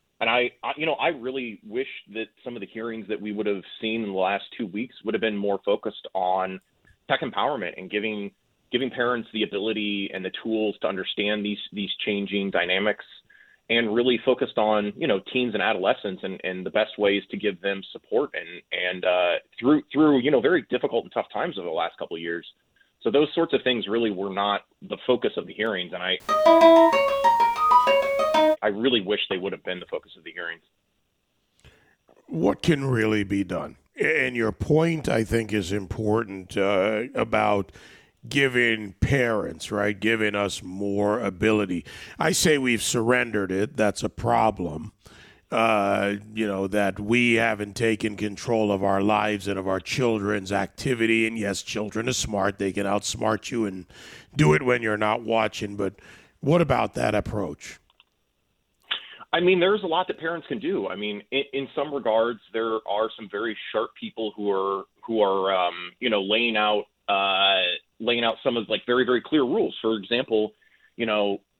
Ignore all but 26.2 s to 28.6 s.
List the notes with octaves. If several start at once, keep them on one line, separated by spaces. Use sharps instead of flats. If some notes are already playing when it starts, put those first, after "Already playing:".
D#5
E4
E4
A#5
C#5
C#5
A#5
A#4
D#6
B5
C#5
C#5
D#5
D#4